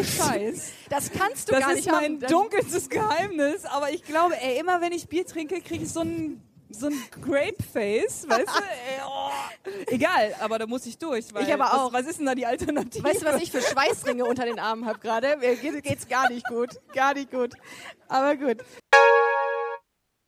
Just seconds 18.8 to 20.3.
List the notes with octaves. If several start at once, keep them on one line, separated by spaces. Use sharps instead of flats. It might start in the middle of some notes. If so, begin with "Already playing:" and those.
A#4 C#5 G#5